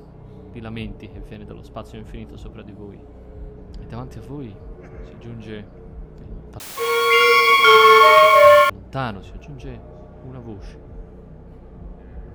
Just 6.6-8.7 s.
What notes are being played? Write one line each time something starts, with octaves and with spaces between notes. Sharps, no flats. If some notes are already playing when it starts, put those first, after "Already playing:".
A#4 C#6
C7 D7 F7
A4 F6
D#5
D5